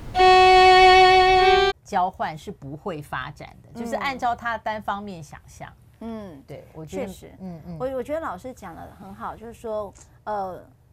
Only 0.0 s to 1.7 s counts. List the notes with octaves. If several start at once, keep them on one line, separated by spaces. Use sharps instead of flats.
F#4
G4